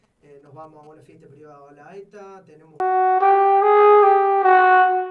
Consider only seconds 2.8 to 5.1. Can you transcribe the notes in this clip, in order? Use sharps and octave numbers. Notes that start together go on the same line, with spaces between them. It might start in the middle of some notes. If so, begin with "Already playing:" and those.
Already playing: F#4
G4
G#4
G4
F#4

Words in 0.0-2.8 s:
eh, nos vamos a una fiesta privada a la ETA, tenemos